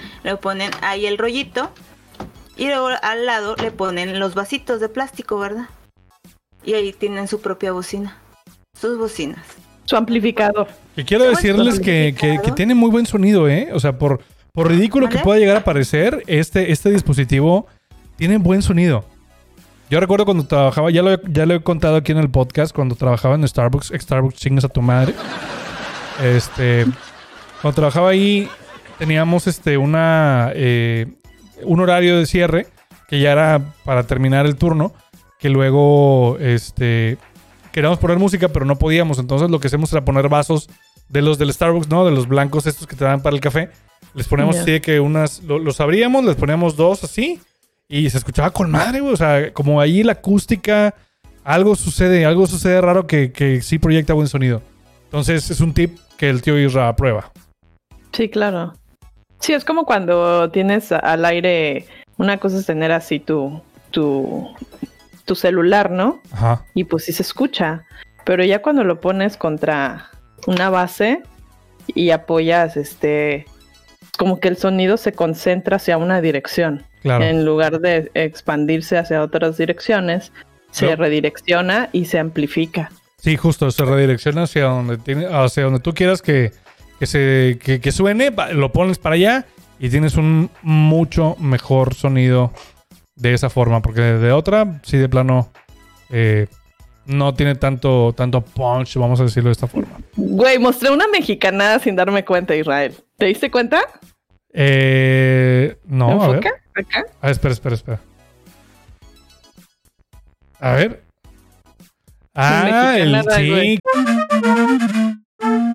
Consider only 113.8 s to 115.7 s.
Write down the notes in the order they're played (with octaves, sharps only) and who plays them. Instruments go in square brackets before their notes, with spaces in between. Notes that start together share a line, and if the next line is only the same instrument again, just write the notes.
[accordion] C5
[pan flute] C4 [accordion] D5
[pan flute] A#3 [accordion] D5
[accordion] D#5
[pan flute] A3 [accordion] D5
[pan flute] A3 [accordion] A#4
[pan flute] A#3
C4
A#3
G3
A3
[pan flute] A#3 [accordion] A4